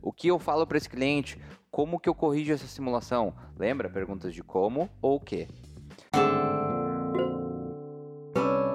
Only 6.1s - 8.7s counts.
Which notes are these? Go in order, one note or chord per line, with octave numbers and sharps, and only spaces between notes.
G#1 G2 D3 A3 C4 G#4 F#5 A5
F2 A#2
F#4 C5
C2 C3 G3 C#4 D4 E4 B4